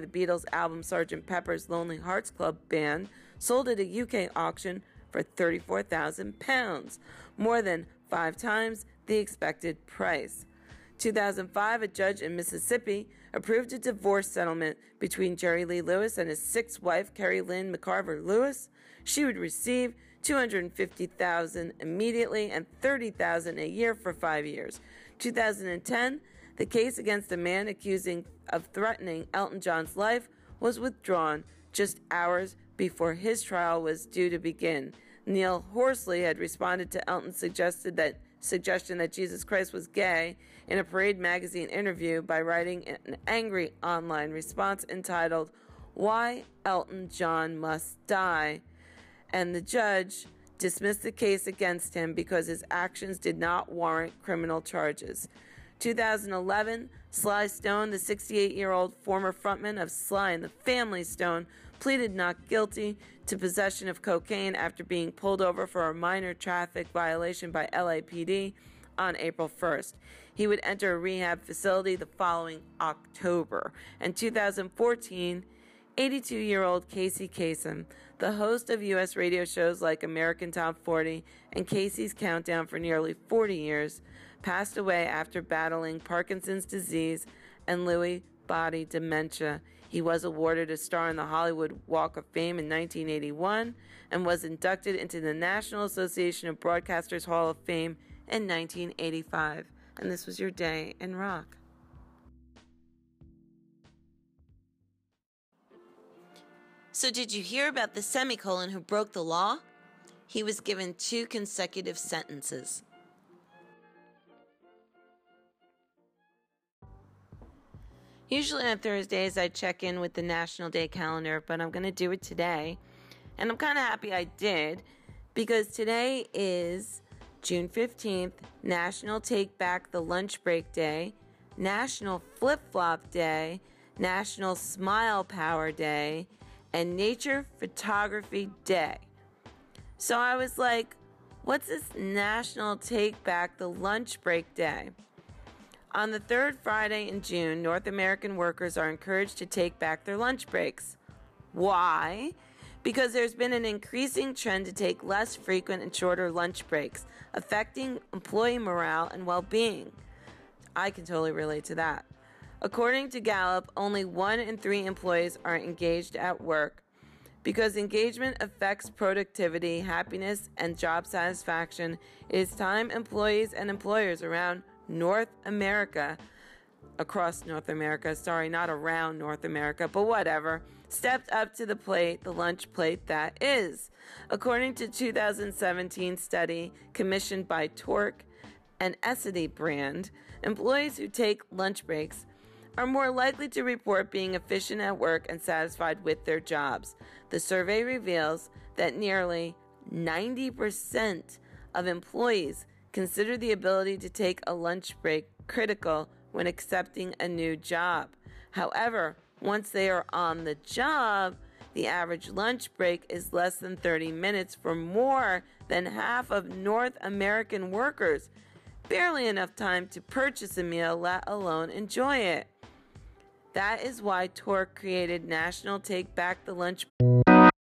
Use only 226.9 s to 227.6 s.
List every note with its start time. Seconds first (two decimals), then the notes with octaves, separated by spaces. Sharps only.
227.00 B2
227.27 F#3 B3 D#4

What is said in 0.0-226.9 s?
of the Beatles' album Sgt. Pepper's Lonely Hearts Club Band sold at a UK auction for £34,000, more than five times the expected price. 2005, a judge in Mississippi approved a divorce settlement between Jerry Lee Lewis and his sixth wife, Kerrie Lynn McCarver Lewis. She would receive 250,000 immediately and 30,000 a year for 5 years. 2010, the case against a man accusing of threatening Elton John's life was withdrawn just hours before his trial was due to begin. Neal Horsley had responded to Elton's suggested that suggestion that Jesus Christ was gay in a Parade magazine interview by writing an angry online response entitled, Why Elton John Must Die. And the judge dismissed the case against him because his actions did not warrant criminal charges. 2011, Sly Stone, the 68 year old former frontman of Sly and the Family Stone, pleaded not guilty to possession of cocaine after being pulled over for a minor traffic violation by LAPD on April 1st. He would enter a rehab facility the following October. In 2014, 82 year old Casey Kasem, the host of U.S. radio shows like American Top 40 and Casey's Countdown for nearly 40 years, passed away after battling Parkinson's disease and Lewy body dementia. He was awarded a star in the Hollywood Walk of Fame in 1981 and was inducted into the National Association of Broadcasters Hall of Fame in 1985. And this was your day in rock. So, did you hear about the semicolon who broke the law? He was given two consecutive sentences. Usually on Thursdays, I check in with the National Day calendar, but I'm going to do it today. And I'm kind of happy I did because today is June 15th, National Take Back the Lunch Break Day, National Flip Flop Day, National Smile Power Day, and Nature Photography Day. So I was like, what's this National Take Back the Lunch Break Day? On the third Friday in June, North American workers are encouraged to take back their lunch breaks. Why? Because there's been an increasing trend to take less frequent and shorter lunch breaks, affecting employee morale and well being. I can totally relate to that. According to Gallup, only one in three employees are engaged at work. Because engagement affects productivity, happiness, and job satisfaction, it is time employees and employers around North America, across North America, sorry, not around North America, but whatever, stepped up to the plate, the lunch plate that is. According to 2017 study commissioned by Tork an Essity brand, employees who take lunch breaks are more likely to report being efficient at work and satisfied with their jobs. The survey reveals that nearly 90% of employees Consider the ability to take a lunch break critical when accepting a new job. However, once they are on the job, the average lunch break is less than 30 minutes for more than half of North American workers. Barely enough time to purchase a meal, let alone enjoy it. That is why Tork created National Take Back the Lunch